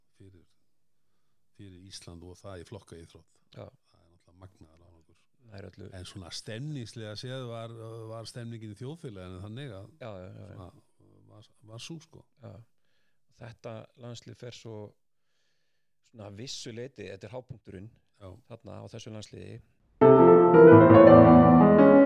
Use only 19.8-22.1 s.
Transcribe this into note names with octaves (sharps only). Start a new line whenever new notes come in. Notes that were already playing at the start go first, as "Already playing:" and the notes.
C3 A4
F3
A4
F3
E3 A#4
B4
A2
C5
A2 C#5
E2 D5
E2
E2
G#3
C#4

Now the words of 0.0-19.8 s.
fyrir fyrir Ísland og það í flokka íþrótt. Já, það er náttúrulega magnaðar á okkur en svona stemningslega séð var, var stemningin í þjóðfélaginu þannig að já, já. svona, var, var sú sko. Já, þetta landslið fer svo svona að vissu leiti, þetta er hápunkturinn já, þarna á þessu landsliði.